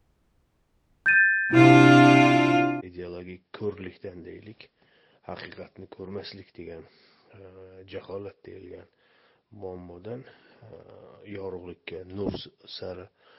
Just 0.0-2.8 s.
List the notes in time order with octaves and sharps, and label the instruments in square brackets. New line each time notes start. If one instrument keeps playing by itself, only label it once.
[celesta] G6 A6 D#7
[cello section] C3 D4 F4 [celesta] E4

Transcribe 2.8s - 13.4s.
ideologik ko'rlikdan deylik haqiqatni ko'rmaslik degan e, jaholat deyilgan muammodan yorug'likka nur sari